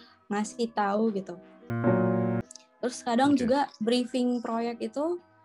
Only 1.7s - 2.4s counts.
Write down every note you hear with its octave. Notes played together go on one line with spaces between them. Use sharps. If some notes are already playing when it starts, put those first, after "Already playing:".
Already playing: A#2
A#2 F#3